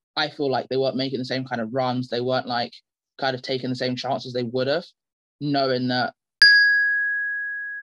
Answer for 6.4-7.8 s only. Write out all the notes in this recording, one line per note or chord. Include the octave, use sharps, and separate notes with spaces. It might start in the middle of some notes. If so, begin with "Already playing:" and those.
G#6